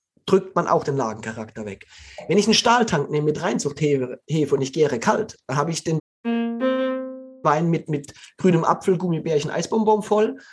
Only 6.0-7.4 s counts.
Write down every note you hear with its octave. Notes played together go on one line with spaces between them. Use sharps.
A#3
C4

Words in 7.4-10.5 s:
Wein mit, mit grünem Apfel, Gummibärchen, Eisbonbon voll.